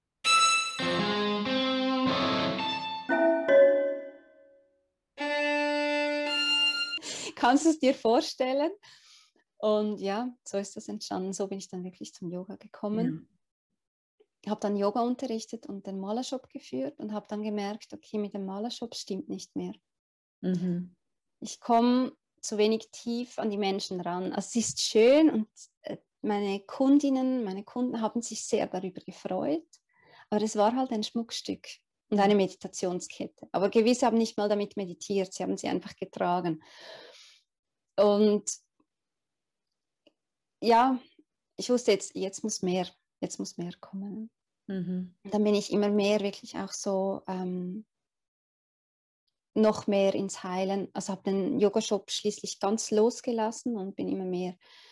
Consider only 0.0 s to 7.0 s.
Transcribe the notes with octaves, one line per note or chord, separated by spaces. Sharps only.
E6
F3 C4
G#3
C4
F#3 C4 E4 A4 C#5 D#5
A5
C#4 E4 E5 G#5
D4 F#4 C#5 D#5
D4
F6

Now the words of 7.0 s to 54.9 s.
kannst du es dir vorstellen? Und ja, so ist das entstanden, so bin ich dann wirklich zum Yoga gekommen. Ja. Habe dann Yoga unterrichtet und den Malershop geführt und habe dann gemerkt, okay, mit dem Malershop stimmt nicht mehr. Mhm. Ich komme zu wenig tief an die Menschen ran. Also es ist schön und äh, meine Kundinnen, meine Kunden haben sich sehr darüber gefreut, aber es war halt ein Schmuckstück und eine Meditationskette. Aber gewisse haben nicht mal damit meditiert, sie haben sie einfach getragen. Und ja, ich wusste jetzt, jetzt muss mehr, jetzt muss mehr kommen. Mhm. Dann bin ich immer mehr wirklich auch so ähm, noch mehr ins Heilen, also habe den Yogashop schließlich ganz losgelassen und bin immer mehr